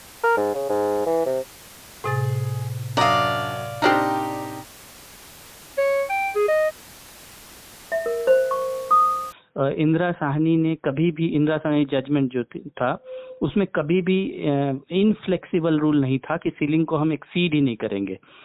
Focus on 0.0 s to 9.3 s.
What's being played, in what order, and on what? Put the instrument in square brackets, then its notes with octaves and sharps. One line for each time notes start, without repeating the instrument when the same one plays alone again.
[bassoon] A#4
G#2
C#3
G#2
E3
C3
[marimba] A2 C3 A6 [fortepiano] G#4
[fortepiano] F#2 D#6 [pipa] D4 A#5 [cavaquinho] D5 F5
[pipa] C4 D4 A#4 [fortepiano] D#4 G4
[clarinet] C#5
G5
G#4
D#5
[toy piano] E5
A#4
C5
C#6
D#6